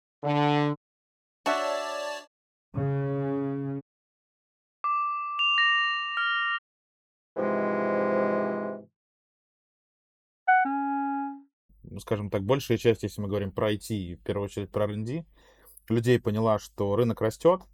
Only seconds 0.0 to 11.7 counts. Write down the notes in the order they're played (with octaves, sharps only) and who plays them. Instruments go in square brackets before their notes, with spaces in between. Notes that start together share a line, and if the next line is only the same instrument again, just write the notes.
[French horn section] D3
[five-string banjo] D4 [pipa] F#4 E5 [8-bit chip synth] C#5 D5 A5
[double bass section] C#3
[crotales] D6
F7
A#6
F6
[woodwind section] G#2 C3 E3 F3 G#3
[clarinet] F#5
C#4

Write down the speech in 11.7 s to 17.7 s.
скажем так, большая часть, если мы говорим про IT, в первую очередь про R&D, людей поняла, что рынок растет,